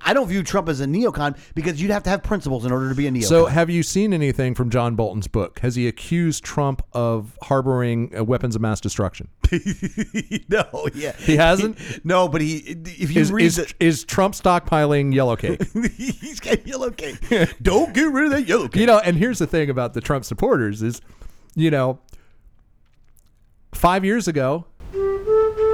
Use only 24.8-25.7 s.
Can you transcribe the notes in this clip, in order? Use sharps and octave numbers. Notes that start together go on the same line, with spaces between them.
G4
A4
A4